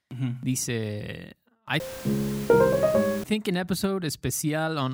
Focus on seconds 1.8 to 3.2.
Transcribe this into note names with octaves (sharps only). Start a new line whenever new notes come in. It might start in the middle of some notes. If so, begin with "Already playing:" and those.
Already playing: C5
C#2 C#3 G#3
C2 C3 D#3 A#4
C5
C#5
D#5
G#2 G3 C#5